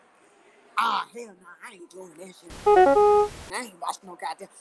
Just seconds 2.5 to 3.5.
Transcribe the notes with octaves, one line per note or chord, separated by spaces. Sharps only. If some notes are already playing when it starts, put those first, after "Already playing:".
G#4
F#4
C#4
G#4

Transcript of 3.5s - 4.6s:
I ain't watching no goddamn.